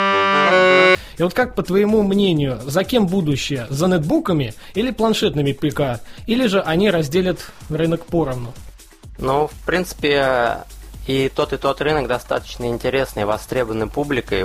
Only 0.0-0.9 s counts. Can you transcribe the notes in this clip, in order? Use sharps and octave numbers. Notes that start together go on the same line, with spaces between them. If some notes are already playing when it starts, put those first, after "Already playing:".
Already playing: G3
G2
D3
F3
D#2 F#3
C#3 E3